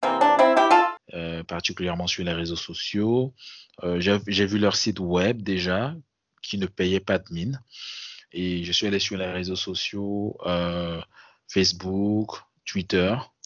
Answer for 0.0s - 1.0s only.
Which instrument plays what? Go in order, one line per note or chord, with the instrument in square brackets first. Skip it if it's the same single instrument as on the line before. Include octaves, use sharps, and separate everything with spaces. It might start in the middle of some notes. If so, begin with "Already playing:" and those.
[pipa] C3 E3 A#3 C4
D4
C4 E4
E4 G4
F4 A4